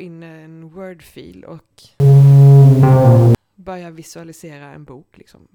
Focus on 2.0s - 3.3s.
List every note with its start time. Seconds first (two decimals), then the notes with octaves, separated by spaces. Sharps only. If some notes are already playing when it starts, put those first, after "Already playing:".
Already playing: C#3
2.62 C3
2.83 C3
3.04 A#2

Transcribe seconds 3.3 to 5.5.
börjar visualisera en bok liksom.